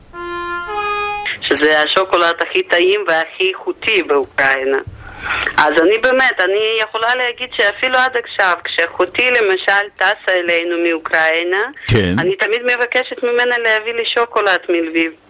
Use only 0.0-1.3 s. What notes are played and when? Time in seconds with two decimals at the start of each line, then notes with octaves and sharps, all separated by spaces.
0.14 F4
0.68 G#4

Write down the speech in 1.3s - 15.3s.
שזה השוקולד הכי טעים והכי איכותי באוקראינה. אז אני באמת, אני יכולה להגיד שאפילו עד עכשיו, כשאחותי למשל טסה אלינו מאוקראינה, כן. אני תמיד מבקשת ממנה להביא לי שוקולד מלביב.